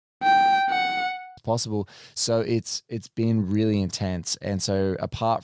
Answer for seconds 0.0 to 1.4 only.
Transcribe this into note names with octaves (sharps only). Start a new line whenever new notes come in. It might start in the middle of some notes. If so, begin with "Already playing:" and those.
G5
F#5